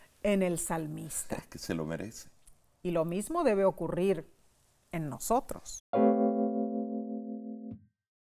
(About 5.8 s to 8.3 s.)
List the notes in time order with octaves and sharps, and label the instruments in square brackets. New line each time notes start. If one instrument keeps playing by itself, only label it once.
[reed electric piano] A3 C4 G4 B4 C#5 F5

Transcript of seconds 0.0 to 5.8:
en el salmista. que se lo merece. Y lo mismo debe ocurrir en nosotros.